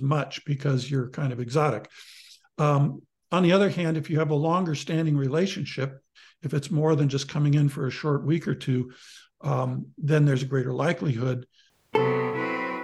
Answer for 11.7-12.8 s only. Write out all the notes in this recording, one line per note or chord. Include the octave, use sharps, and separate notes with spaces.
C3 F#3 B3 A4
F#3 C4 E4 B4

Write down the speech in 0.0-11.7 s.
much because you're kind of exotic. Um, on the other hand, if you have a longer standing relationship, if it's more than just coming in for a short week or two, um, then there's a greater likelihood